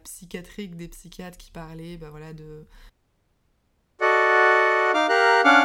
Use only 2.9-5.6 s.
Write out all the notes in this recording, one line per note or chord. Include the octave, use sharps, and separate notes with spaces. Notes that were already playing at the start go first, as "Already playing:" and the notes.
F#4 A4 D5 D#5 F#5
D#4 F5 D6 F6
G4 A#4 F5 A#5 F#6
C#4 D4 F5 F#5 D6 F6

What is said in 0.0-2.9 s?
psychiatriques des psychiatres qui parlaient bah, voilà, de